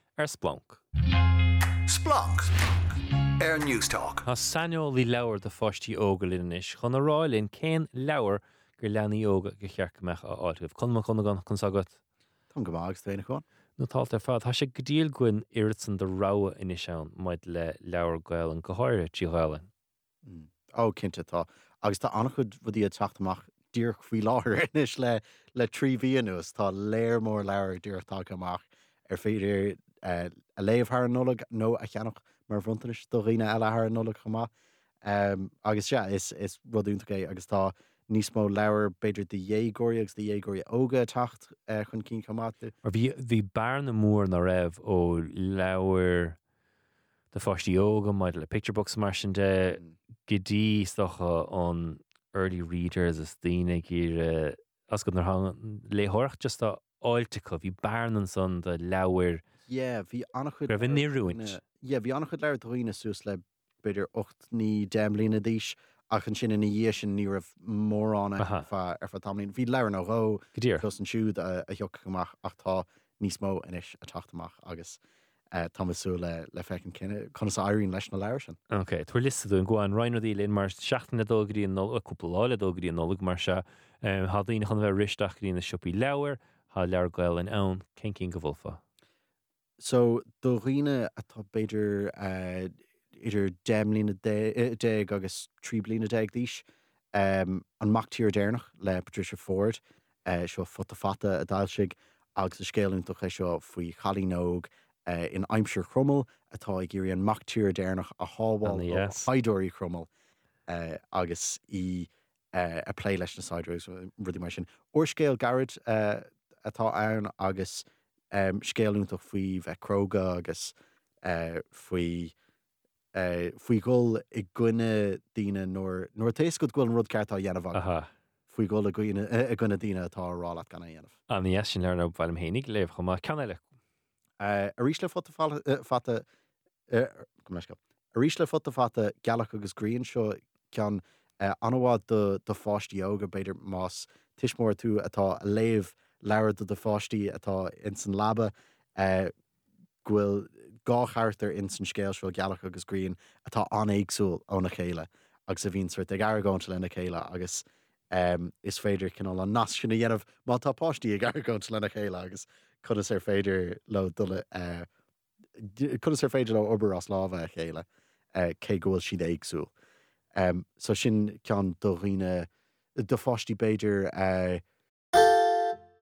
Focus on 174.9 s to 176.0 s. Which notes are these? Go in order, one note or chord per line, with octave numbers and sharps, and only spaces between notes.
F4 G4 A4